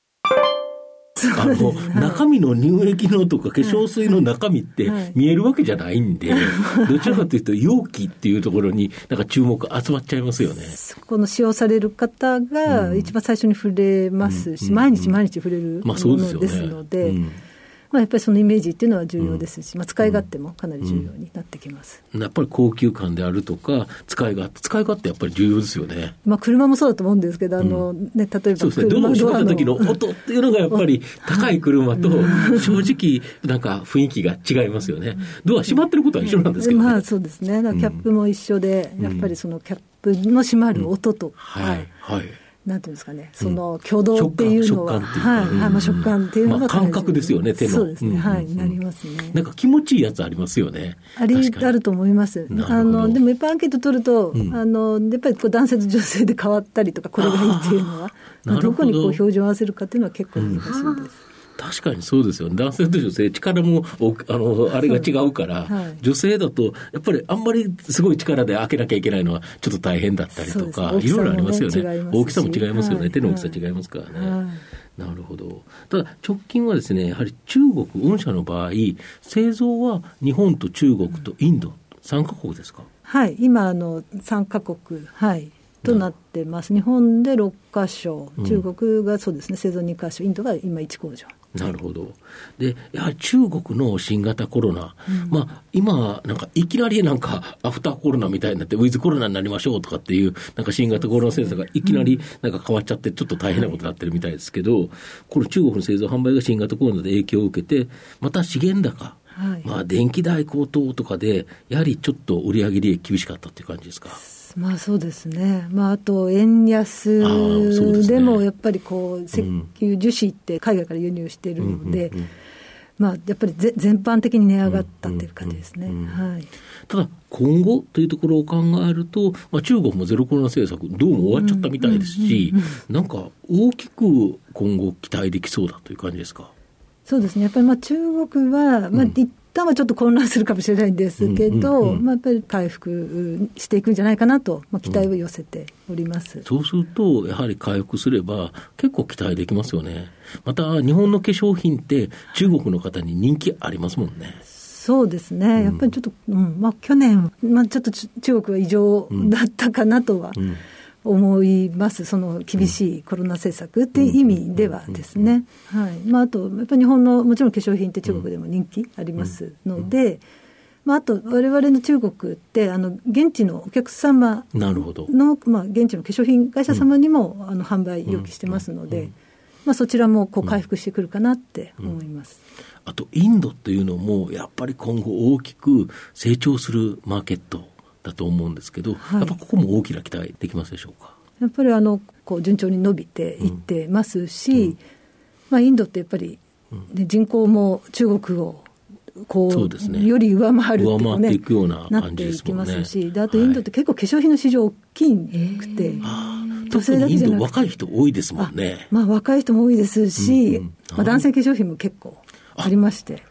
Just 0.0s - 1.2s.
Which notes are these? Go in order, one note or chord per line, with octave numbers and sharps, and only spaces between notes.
D6
C5
D5
C6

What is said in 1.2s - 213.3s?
あの、中身の乳液のとか化粧水の中身って見えるわけじゃないんで、どちらかというと容器っていうところになんか注目集まっちゃいますよね。そこの使用される方が一番最初に触れますし、毎日毎日触れるものですので、まあ、やっぱりそのイメージっていうのは重要ですし、うん、まあ、使い勝手もかなり重要になってきます、うん、やっぱり高級感であるとか、使い勝手、使い勝手やっぱり重要ですよね。まあ、車もそうだと思うんですけど、あのね、例えばそうですね、ドアを閉めた時の音っていうのがやっぱり高い車と、正直、なんか雰囲気が違いますよね。ドア閉まってることは一緒なんですけど、ね、まあ、そうですね、キャップも一緒で、やっぱりそのキャップの閉まる音と、はい、はいなんていうんですかね、その挙動っていうのは、はい、あの食感っていうのが、感覚ですよね、手の。そうですね、はい、なりますね。なんか気持ちいいやつありますよね。あり、あると思います。あの、でもやっぱアンケート取ると、あの、やっぱりこう男性と女性で変わったりとか、これがいいっていうのは、どこにこう表情を合わせるかっていうのは結構難しいです。確かにそうですよ、男性と女性、力もあの あれが違うから、はい、女性だと、やっぱりあんまりすごい力で開けなきゃいけないのは、ちょっと大変だったりとか、いろいろありますよね、大きさも違いますよね、はい、手の大きさ違いますからね。はい、なるほど。ただ、直近はですね、やはり中国、御社の場合、製造は日本と中国とインド、3か国ですか？はい、今、あの3か国、はい、となってます、日本で6か所、中国がそうですね、製造2か所、インドが今1工場。なるほど。で、やはり中国の新型コロナ、うん、まあ、今、なんか、いきなりなんか、アフターコロナみたいになって、ウィズコロナになりましょうとかっていう、なんか新型コロナ政策がいきなりなんか変わっちゃって、ちょっと大変なことになってるみたいですけど、この中国の製造販売が新型コロナで影響を受けて、また資源高、はい、まあ、電気代高騰とかで、やはりちょっと売上利益厳しかったっていう感じですか？まあそうですね、まあ、あと円安でもやっぱりこう、石油樹脂って海外から輸入しているので、まあ、やっぱりぜ全般的に値上がったっていう感じですね、はい、ただ、今後というところを考えると、まあ、中国もゼロコロナ政策、どうも終わっちゃったみたいですし、なんか大きく今後、期待できそうだという感じですか？そうですね、やっぱりまあ中国は、まあ、一旦はちょっと混乱するかもしれないんですけど、まあ、やっぱり回復していくんじゃないかなと、まあ、期待を寄せております、うん、そうすると、やはり回復すれば、結構期待できますよね。また、日本の化粧品って、中国の方に人気ありますもんね。そうですね、やっぱりちょっと、うん。まあ、去年、まあ、ちょっと中国は異常だったかなとは。うん思います、その厳しいコロナ政策っていう意味ではですね、はい。まあ、あと、やっぱり日本のもちろん化粧品って中国でも人気ありますので、まあ、あと、われわれの中国って、あの現地のお客様の、まあ、現地の化粧品会社様にも、あの販売要求してますので、まあ、そちらもこう回復してくるかなって思います。あと、インドっていうのも、やっぱり今後大きく成長するマーケットだと思うんですけど、はい、やっぱここも大きな期待できますでしょうか？やっぱりあのこう順調に伸びていってますし、うん。うん、まあ、インドってやっぱり、ね、人口も中国をこう、うね、より上回るっていうね、いくようななっていきますし、であとインドって結構化粧品の市場大きくて、はい、女性だけじゃなくて。若い人多いですもんね。まあ、若い人も多いですし、うんうん、まあ、男性化粧品も結構ありまして。